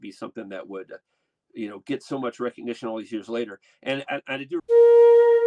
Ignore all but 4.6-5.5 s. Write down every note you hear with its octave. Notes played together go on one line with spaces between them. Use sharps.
A#4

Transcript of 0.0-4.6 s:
be something that would you know get so much recognition all these years later and and, and i do